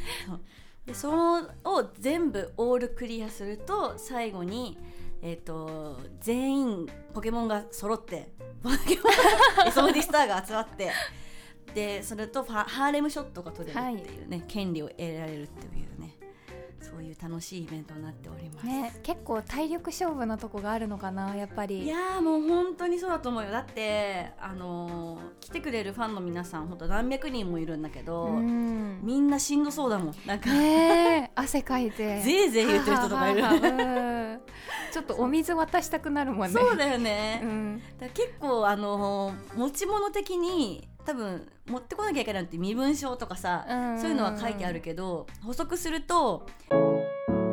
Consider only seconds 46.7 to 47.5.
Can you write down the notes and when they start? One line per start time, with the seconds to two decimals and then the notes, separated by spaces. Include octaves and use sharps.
46.71 C#3 E3 A3 C#5
47.28 A2 F#3 A3